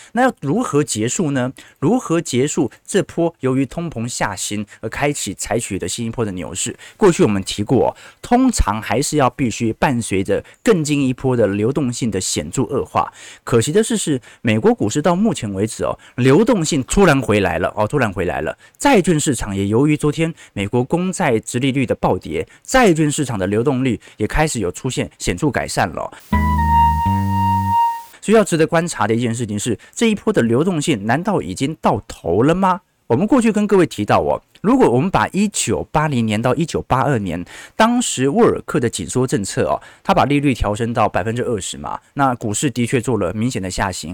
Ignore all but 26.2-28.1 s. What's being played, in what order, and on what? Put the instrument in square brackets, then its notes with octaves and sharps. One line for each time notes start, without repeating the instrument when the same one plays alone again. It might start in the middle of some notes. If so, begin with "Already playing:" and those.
[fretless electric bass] D#2 G#3 [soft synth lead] B5
[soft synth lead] A#5
[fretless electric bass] G2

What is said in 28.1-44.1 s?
所以要值得观察的一件事情是，这一波的流动性难道已经到头了吗？我们过去跟各位提到哦，如果我们把一九八零年到一九八二年当时沃尔克的紧缩政策哦，他把利率调升到百分之二十嘛，那股市的确做了明显的下行。